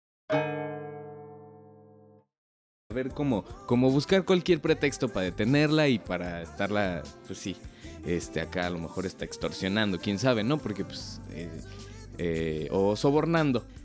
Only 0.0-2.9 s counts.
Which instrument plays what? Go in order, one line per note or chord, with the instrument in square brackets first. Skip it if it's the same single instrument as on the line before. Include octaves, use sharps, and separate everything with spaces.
[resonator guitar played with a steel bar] G#2 D3 G#5 [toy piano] A#4 D#5